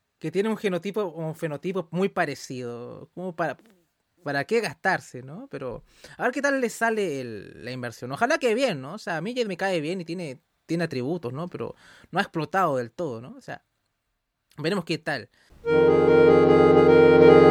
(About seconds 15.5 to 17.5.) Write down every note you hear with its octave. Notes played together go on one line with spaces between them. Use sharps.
F2 D#3 A#4
G#4
A#4
G#4
G#4
G#4
A#4
A#4
G#4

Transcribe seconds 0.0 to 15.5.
que tiene un genotipo, un fenotipo muy parecido, como para ¿Para qué gastarse, no? Pero a ver qué tal le sale la inversión. Ojalá que bien, ¿no? O sea, a mí ya me cae bien y tiene, tiene atributos, ¿no? Pero no ha explotado del todo, ¿no? O sea, veremos qué tal.